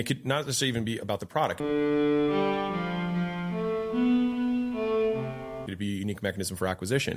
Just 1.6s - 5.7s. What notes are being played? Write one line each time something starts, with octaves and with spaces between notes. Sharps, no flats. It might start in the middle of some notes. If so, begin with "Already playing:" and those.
Already playing: D3
G3
F3
F3
A3
B3
B3
A3
C3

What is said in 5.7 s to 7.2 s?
It could be a unique mechanism for acquisition.